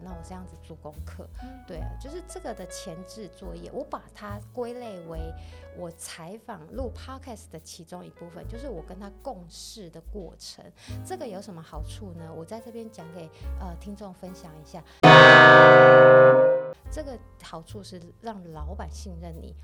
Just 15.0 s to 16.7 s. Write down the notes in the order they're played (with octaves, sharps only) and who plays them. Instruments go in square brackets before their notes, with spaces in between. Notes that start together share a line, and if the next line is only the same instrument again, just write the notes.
[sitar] C3 D#3 B3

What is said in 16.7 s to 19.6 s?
这个好处是让老板信任你。